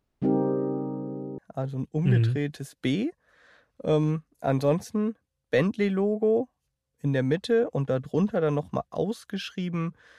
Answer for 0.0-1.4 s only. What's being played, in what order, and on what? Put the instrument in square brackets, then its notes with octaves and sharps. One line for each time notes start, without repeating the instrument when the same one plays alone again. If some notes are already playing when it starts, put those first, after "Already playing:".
[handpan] C#3 G3 C4 D#4 G4 A#4